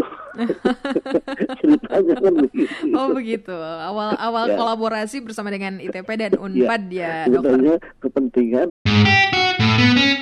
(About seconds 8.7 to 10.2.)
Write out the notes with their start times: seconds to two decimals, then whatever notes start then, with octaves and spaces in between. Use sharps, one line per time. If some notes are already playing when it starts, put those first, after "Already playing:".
8.86 G#2
9.05 G4
9.33 F#4
9.60 A2
9.78 B3
9.96 C#4